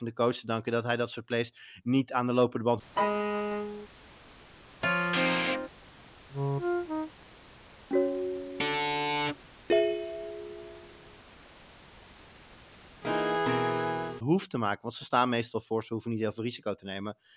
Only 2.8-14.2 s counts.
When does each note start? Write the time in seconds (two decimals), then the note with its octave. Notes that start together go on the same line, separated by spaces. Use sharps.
2.97 G#3 D#5 B5
4.83 F3 F4 C#5
5.14 D3 A#3 C4 D#4
6.32 C#3
6.60 F4
6.88 D#4
7.91 C#4 F#4 C#5
8.61 D4 A4
9.70 F4 G#4 E5
13.05 E3 A#3 D#4 F4 G#4
13.46 B2 C4 A#4